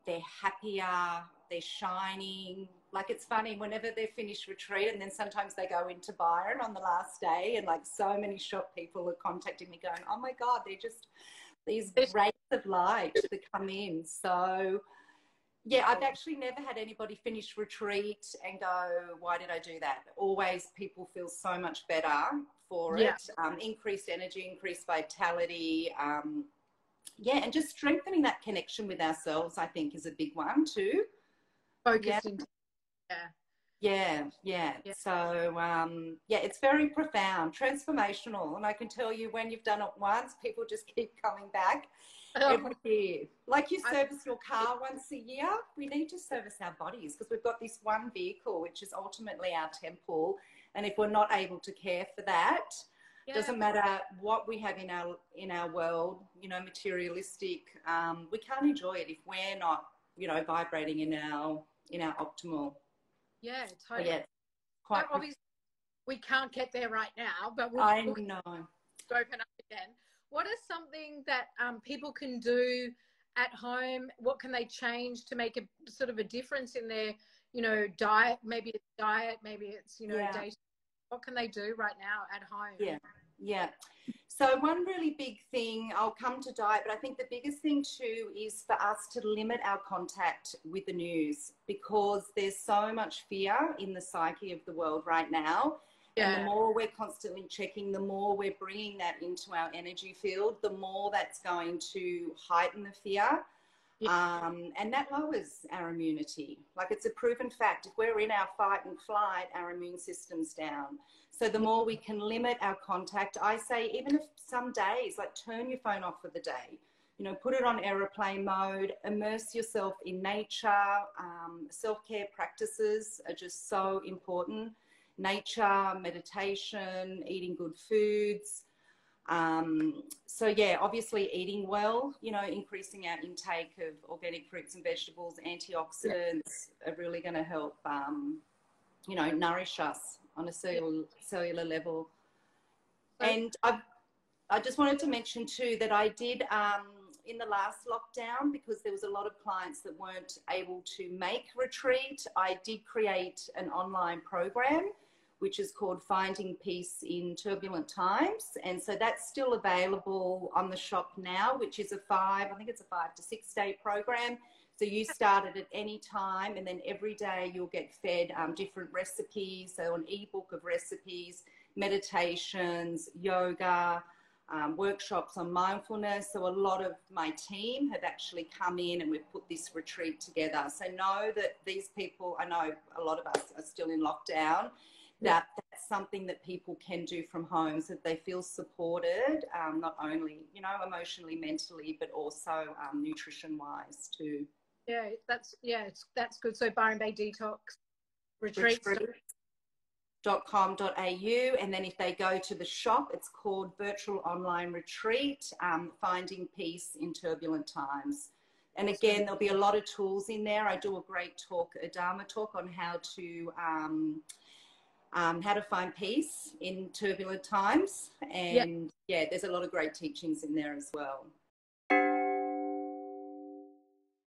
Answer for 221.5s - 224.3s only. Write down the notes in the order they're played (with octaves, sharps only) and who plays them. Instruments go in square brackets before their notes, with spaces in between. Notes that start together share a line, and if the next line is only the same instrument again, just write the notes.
[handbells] D4 G4 C5 F#5 C#7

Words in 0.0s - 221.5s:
They're happier. They're shining. Like it's funny whenever they finish retreat, and then sometimes they go into Byron on the last day, and like so many shop people are contacting me, going, "Oh my god, they're just these rays of light that come in." So. Yeah, I've actually never had anybody finish retreat and go, why did I do that? Always people feel so much better for yeah. it. Um, increased energy, increased vitality. Um, yeah, and just strengthening that connection with ourselves, I think, is a big one too. Focusing. Yeah. Yeah, yeah. yeah. So, um, yeah, it's very profound, transformational. And I can tell you when you've done it once, people just keep coming back oh. every year. Like you service your car once a year, we need to service our bodies because we've got this one vehicle, which is ultimately our temple. And if we're not able to care for that, yeah. doesn't matter what we have in our in our world, you know, materialistic. Um, we can't enjoy it if we're not, you know, vibrating in our in our optimal. Yeah, totally. yeah, quite. So obviously, we can't get there right now, but we'll, I we'll know. Open up again. What is something that um, people can do at home? What can they change to make a sort of a difference in their you know, diet, maybe it's diet, maybe it's, you know, yeah. day. What can they do right now at home? Yeah. Yeah. So, one really big thing, I'll come to diet, but I think the biggest thing too is for us to limit our contact with the news because there's so much fear in the psyche of the world right now. Yeah. And the more we're constantly checking, the more we're bringing that into our energy field, the more that's going to heighten the fear. Um, and that lowers our immunity. Like it's a proven fact. If we're in our fight and flight, our immune system's down. So the more we can limit our contact, I say, even if some days, like turn your phone off for the day, you know, put it on aeroplane mode, immerse yourself in nature. Um, Self care practices are just so important. Nature, meditation, eating good foods. Um, so yeah, obviously eating well, you know, increasing our intake of organic fruits and vegetables, antioxidants yeah. are really going to help, um, you know, nourish us on a cellular, cellular level. And I, I just wanted to mention too that I did um, in the last lockdown because there was a lot of clients that weren't able to make retreat. I did create an online program which is called Finding Peace in Turbulent Times. And so that's still available on the shop now, which is a five, I think it's a five to six day program. So you start it at any time, and then every day you'll get fed um, different recipes. So an ebook of recipes, meditations, yoga, um, workshops on mindfulness. So a lot of my team have actually come in and we've put this retreat together. So know that these people, I know a lot of us are still in lockdown, that that's something that people can do from home so that they feel supported, um, not only, you know, emotionally, mentally, but also um, nutrition wise too. Yeah, that's, yeah, it's, that's good. So Byron Bay Detox retreats. Retreat com.au and then if they go to the shop it's called virtual online retreat um, finding peace in turbulent times. And again there'll be a lot of tools in there. I do a great talk a dharma talk on how to um, um, how to find peace in turbulent times. And yeah there's a lot of great teachings in there as well.